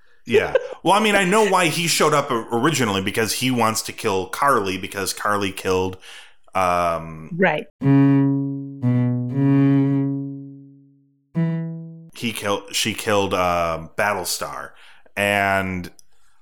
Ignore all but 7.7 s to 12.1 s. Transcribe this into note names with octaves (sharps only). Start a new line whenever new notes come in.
C#3
B2
C#3
E3